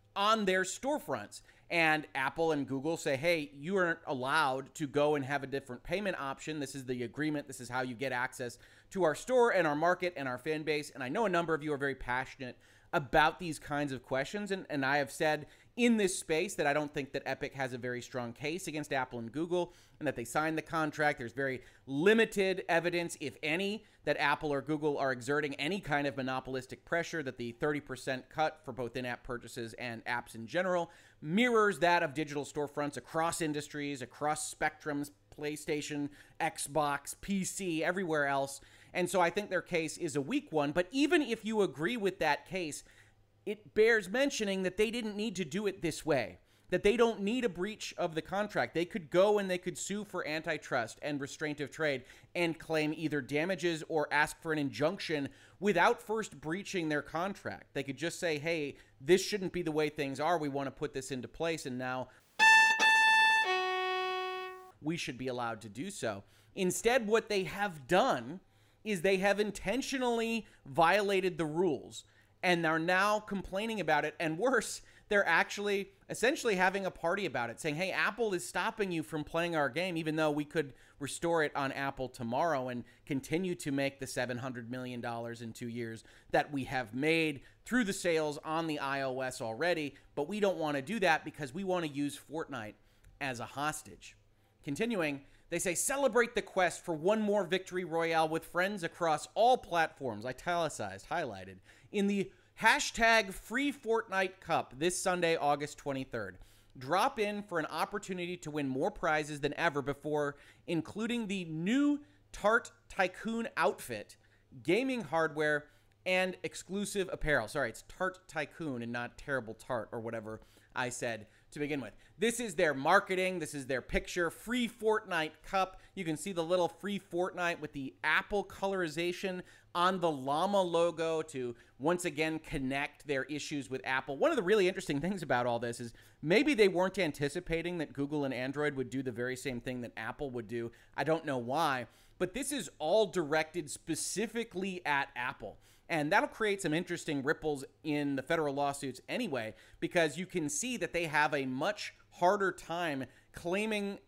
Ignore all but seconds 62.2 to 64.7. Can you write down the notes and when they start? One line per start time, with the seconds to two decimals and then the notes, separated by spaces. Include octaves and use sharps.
62.39 A5
62.80 A5
63.46 F#4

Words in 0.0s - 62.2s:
on their storefronts and Apple and Google say, hey, you aren't allowed to go and have a different payment option. This is the agreement. This is how you get access to our store and our market and our fan base. And I know a number of you are very passionate about these kinds of questions. And, and I have said in this space that I don't think that Epic has a very strong case against Apple and Google and that they signed the contract. There's very limited evidence, if any, that Apple or Google are exerting any kind of monopolistic pressure, that the 30% cut for both in app purchases and apps in general mirrors that of digital storefronts across industries, across spectrums, PlayStation, Xbox, PC, everywhere else. And so I think their case is a weak one. But even if you agree with that case, it bears mentioning that they didn't need to do it this way that they don't need a breach of the contract. They could go and they could sue for antitrust and restraint of trade and claim either damages or ask for an injunction without first breaching their contract. They could just say, hey, this shouldn't be the way things are. We want to put this into place, and now